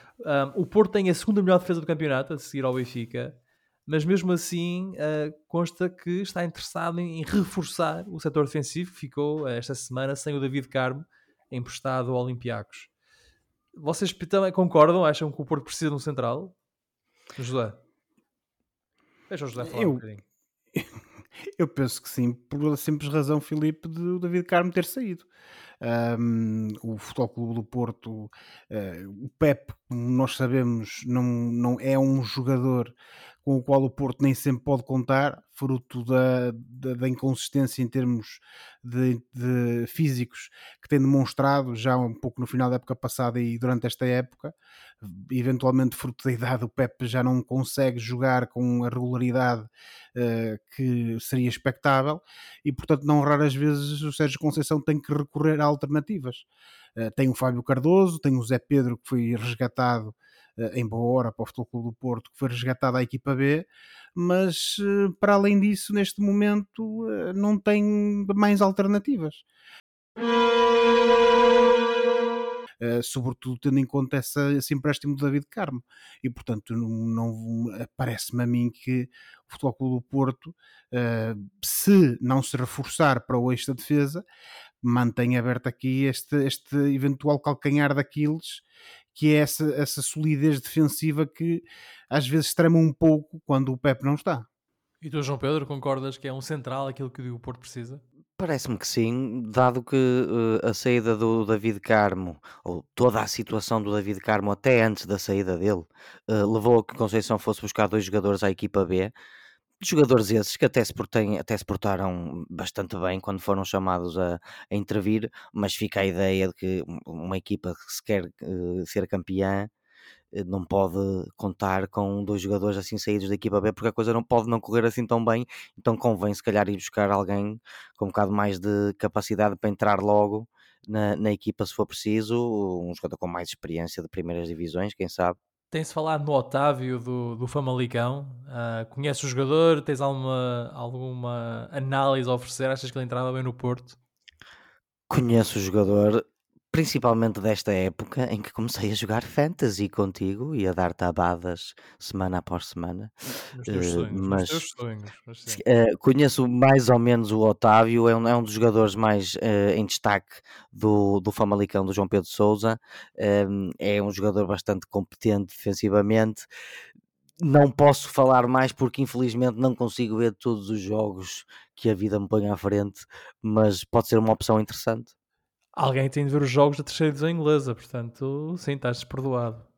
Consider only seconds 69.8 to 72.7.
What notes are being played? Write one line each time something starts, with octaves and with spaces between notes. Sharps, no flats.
A#3 B4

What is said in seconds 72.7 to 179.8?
sobretudo tendo em conta essa, esse empréstimo do David Carmo. E portanto, não, não parece-me a mim que o Futebol Clube do Porto, se não se reforçar para o eixo da defesa, mantém aberto aqui este, este eventual calcanhar daqueles que é essa, essa solidez defensiva que às vezes trema um pouco quando o Pep não está. E tu, João Pedro, concordas que é um central aquilo que o Porto precisa? Parece-me que sim, dado que uh, a saída do David Carmo, ou toda a situação do David Carmo até antes da saída dele, uh, levou a que Conceição fosse buscar dois jogadores à equipa B jogadores esses que até se, portem, até se portaram bastante bem quando foram chamados a, a, intervir, mas fica a ideia de que uma equipa que se quer uh, ser campeã eh, não pode contar com dois jogadores assim saídos da equipa B porque a coisa não pode não correr assim tão bem, então convém se calhar ir buscar alguém com um bocado mais de capacidade para entrar logo na, na equipa se for preciso, um jogador com mais experiência de primeiras divisões, quem sabe. Tem-se falado no Otávio do, do Famalicão. Uh, conheces o jogador? Tens alguma, alguma análise a oferecer? Achas que ele entrava bem no Porto? Conheço o jogador, principalmente desta época em que comecei a jogar fantasy contigo e a dar tabadas semana após semana. Teus Uh, sonhos, mas teus sonhos. mas uh, conheço mais ou menos o Otávio, é um, é um dos jogadores mais uh, em destaque do, do Famalicão do João Pedro Souza. Um, é um jogador bastante competente defensivamente. Não posso falar mais porque infelizmente não consigo ver todos os jogos que a vida me põe à frente, mas pode ser uma opção interessante. Alguém tem de ver os jogos da terceira divisão inglesa, portanto, sim, estás perdoado.